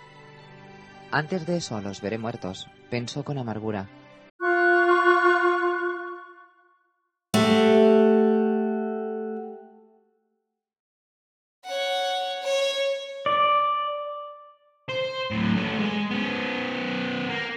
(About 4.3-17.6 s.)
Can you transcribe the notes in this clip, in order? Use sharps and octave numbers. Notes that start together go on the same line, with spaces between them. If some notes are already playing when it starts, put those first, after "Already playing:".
F4 C#6 F#6
A3 F#4 G4
C#5 F#5
C#5
D5
C5
A2 F#3
A3 C#4
G#3
B3 C#4
A#3